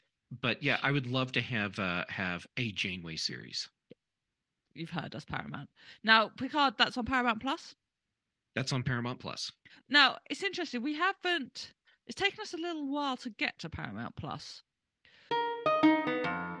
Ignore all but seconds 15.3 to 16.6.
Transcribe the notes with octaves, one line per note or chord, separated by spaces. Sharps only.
A#4
D#5
D#4
B3
F2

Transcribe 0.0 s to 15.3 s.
but yeah, I would love to have uh have a Janeway series. You've heard us, Paramount. Now, Picard, that's on Paramount Plus. That's on Paramount Plus. Now, it's interesting. We haven't. It's taken us a little while to get to Paramount Plus.